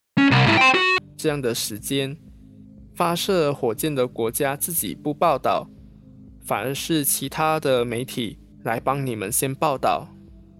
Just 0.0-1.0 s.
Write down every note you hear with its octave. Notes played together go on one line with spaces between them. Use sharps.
C#4
C2
G#2 E4
G5 C6
F#4